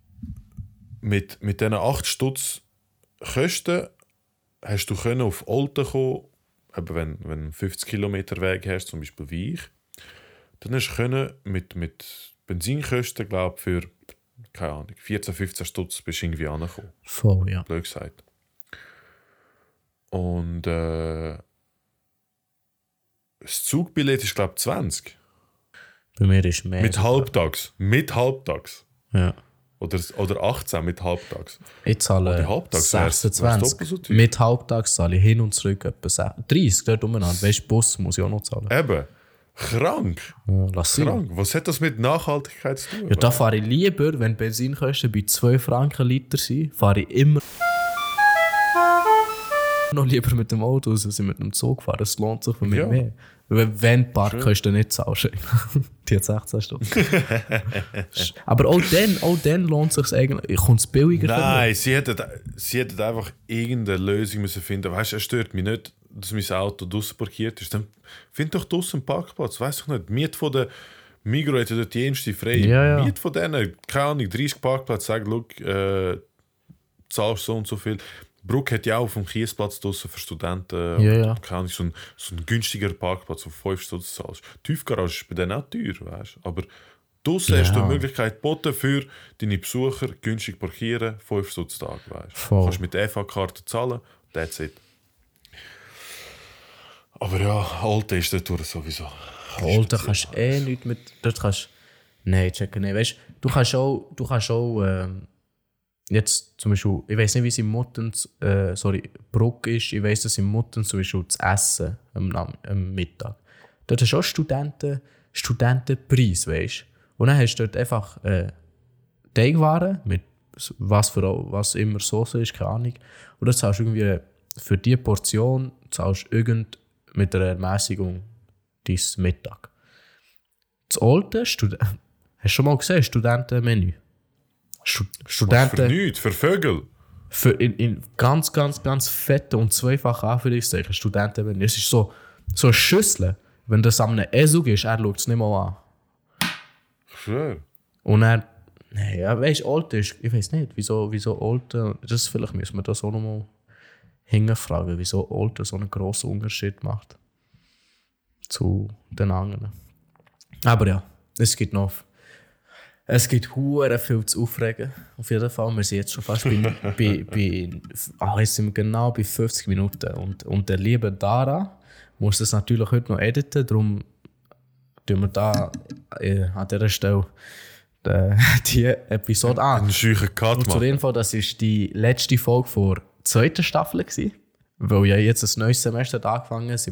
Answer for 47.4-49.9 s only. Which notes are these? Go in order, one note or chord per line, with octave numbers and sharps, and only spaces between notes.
F5
D6
G#5
E5
G#5
F4
A4
E6
D5